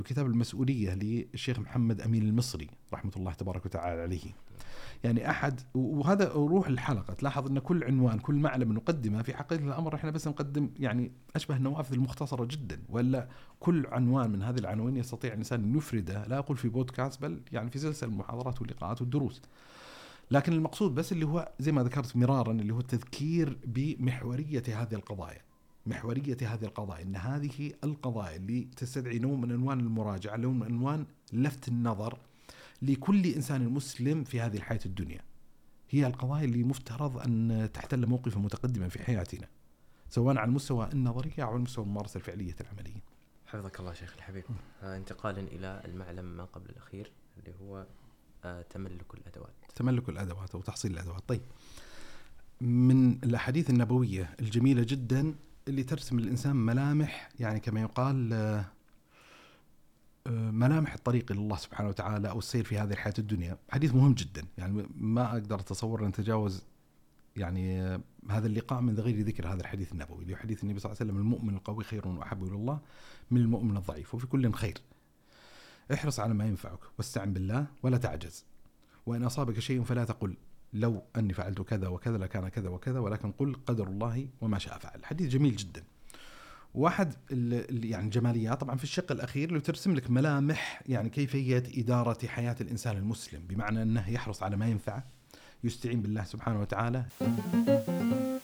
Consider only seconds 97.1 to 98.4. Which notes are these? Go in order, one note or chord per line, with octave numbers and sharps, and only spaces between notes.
C4
A#2 A#3
A3
F3
A#3
A#2 C#4
F3 C4
A#3
A#2 C4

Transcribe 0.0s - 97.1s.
كتاب المسؤولية للشيخ محمد أمين المصري رحمة الله تبارك وتعالى عليه. يعني أحد وهذا روح الحلقة. تلاحظ أن كل عنوان كل معلم نقدمه في حقيقة الأمر إحنا بس نقدم يعني أشبه النوافذ المختصرة جدا. ولا كل عنوان من هذه العناوين يستطيع الإنسان أن يفرده لا أقول في بودكاست بل يعني في سلسلة المحاضرات واللقاءات والدروس لكن المقصود بس اللي هو زي ما ذكرت مرارا اللي هو التذكير بمحورية هذه القضايا. محورية هذه القضايا أن هذه القضايا اللي تستدعي نوع من أنوان المراجعة نوع من أنوان لفت النظر لكل إنسان مسلم في هذه الحياة الدنيا. هي القضايا اللي مفترض أن تحتل موقفا متقدما في حياتنا سواء على المستوى النظري أو على المستوى الممارسة الفعلية العملية. حفظك الله شيخ الحبيب. آه انتقالا إلى المعلم ما قبل الأخير اللي هو آه تملك الأدوات. تملك الأدوات أو تحصيل الأدوات. طيب. من الأحاديث النبوية الجميلة جدا اللي ترسم الإنسان ملامح يعني كما يقال آه، آه، ملامح الطريق إلى الله سبحانه وتعالى أو السير في هذه الحياة الدنيا، حديث مهم جدا يعني ما أقدر أتصور أن نتجاوز يعني آه، هذا اللقاء من غير ذكر هذا الحديث النبوي اللي حديث النبي صلى الله عليه وسلم المؤمن القوي خير وأحب إلى الله من المؤمن الضعيف وفي كل خير. احرص على ما ينفعك واستعن بالله ولا تعجز. وإن أصابك شيء فلا تقل لو أني فعلت كذا وكذا لكان كذا وكذا ولكن قل قدر الله وما شاء فعل حديث جميل جدا واحد يعني جماليات طبعا في الشق الأخير اللي ترسم لك ملامح يعني كيفية إدارة حياة الإنسان المسلم بمعنى أنه يحرص على ما ينفعه يستعين بالله سبحانه وتعالى